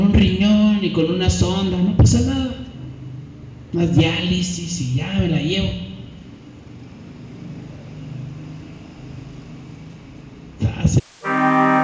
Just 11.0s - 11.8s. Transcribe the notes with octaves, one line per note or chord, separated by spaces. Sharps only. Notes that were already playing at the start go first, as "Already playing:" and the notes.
D#3 G3 C4 D#4 G4